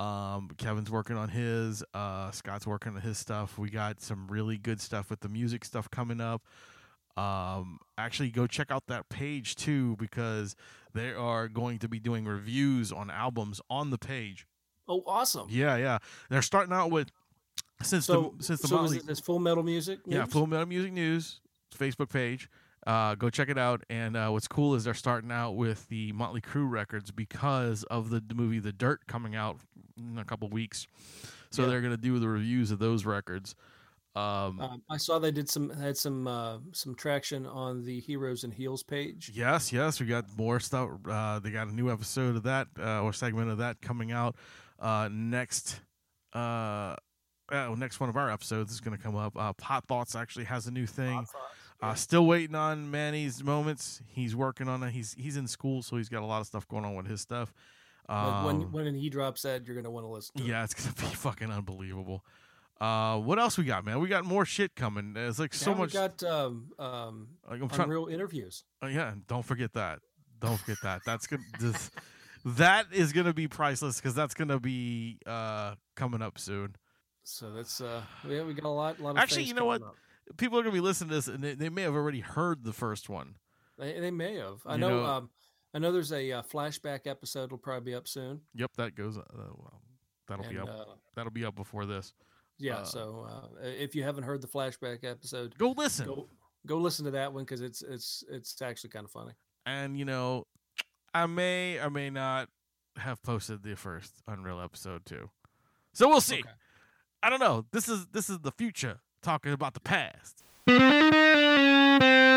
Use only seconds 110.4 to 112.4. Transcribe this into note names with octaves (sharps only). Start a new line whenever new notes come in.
B3
C4
D4
D#4
D#4
D4
C#4
C4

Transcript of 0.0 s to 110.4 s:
Um, Kevin's working on his. Uh, Scott's working on his stuff. We got some really good stuff with the music stuff coming up. Um, actually, go check out that page too because they are going to be doing reviews on albums on the page. oh awesome Yeah, yeah. They're starting out with since so the since the so Motley, is this full metal music yeah. Full Metal Music News. Facebook page. Uh, go check it out. And uh, what's cool is they're starting out with the Motley Crue records because of the, the movie The Dirt coming out in a couple weeks. So Yeah. they're gonna do the reviews of those records. Um, Um, I saw they did some had some uh, some traction on the Heroes and Heels page. Yes, yes, we got more stuff. Uh, they got a new episode of that uh, or segment of that coming out uh, next. Uh, uh, next one of our episodes is going to come up. Uh, Pot Thoughts actually has a new thing. Uh, still waiting on Manny's moments. He's working on it. He's he's in school, so he's got a lot of stuff going on with his stuff. Like when Um, when he drops that, you're gonna want to listen. To it. yeah, it's gonna be fucking unbelievable. Uh, what else we got, man? We got more shit coming. There's like so Now we much. got um, um, like, I'm trying. unreal interviews. Oh, yeah, and don't forget that. Don't forget that. That's good. This, that is gonna be priceless because that's gonna be uh coming up soon. So that's uh, yeah, we got a lot. lot of Actually, you know what? up. People are gonna be listening to this, and they, they may have already heard the first one. They, they may have. I You know. know- um, I know there's a uh, flashback episode. will probably be up soon. Yep, that goes. Uh, well, that'll be up. uh, that'll be up before this. yeah. uh, so uh, if you haven't heard the flashback episode, Go listen, go go listen to that one because it's it's it's actually kind of funny. and you know, I may or may not have posted the first Unreal episode too. So we'll see. Okay. I don't know. This is this is the future talking about the past.